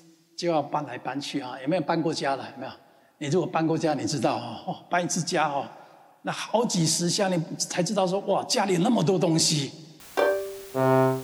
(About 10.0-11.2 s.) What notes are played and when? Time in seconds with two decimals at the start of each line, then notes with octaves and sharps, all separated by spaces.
10.17 G4 D5
10.75 C3